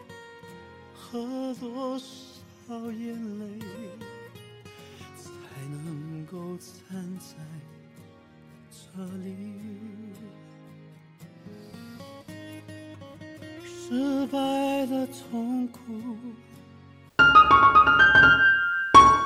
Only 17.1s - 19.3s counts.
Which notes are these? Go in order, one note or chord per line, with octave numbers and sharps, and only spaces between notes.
F6
D#6
C#6
C#6
D#6
F6
G6
G6
F6
C#6